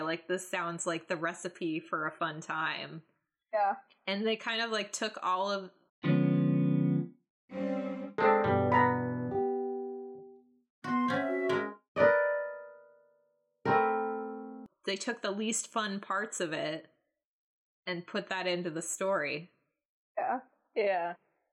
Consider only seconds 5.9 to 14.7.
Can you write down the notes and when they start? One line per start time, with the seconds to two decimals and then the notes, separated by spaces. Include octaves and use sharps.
6.04 D3 F3 G#3 B3 C#4
7.50 G3 C4 C#4
8.18 G#3 C4 D4 A4
8.44 G2 B2 E3 G3
8.72 B3 A#5 B5
9.31 G4
10.84 B3 F#4 C6
11.08 C4 C#4 E5 F#5
11.27 F#4
11.49 G#3 A#4
11.96 A#4 B4 D5 D#5
13.65 A3 C4 E4 A#4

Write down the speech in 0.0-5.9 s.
Like this sounds like the recipe for a fun time. Yeah. And they kind of like took all of